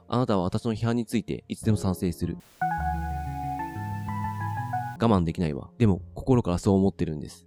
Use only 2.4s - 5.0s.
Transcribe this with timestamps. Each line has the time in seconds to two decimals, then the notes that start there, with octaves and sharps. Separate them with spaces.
2.61 E3 F#5
2.71 G#5
2.78 D2 F#5
2.94 E3
3.11 C#3
3.27 C#3
3.43 C#3
3.59 E3 A5
3.75 G#2
3.92 G#2
4.08 G#2 B5
4.24 G#2 A5
4.40 E3 G#5
4.57 B2 G#5
4.73 F#5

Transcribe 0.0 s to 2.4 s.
あなたは私の批判についていつでも賛成する。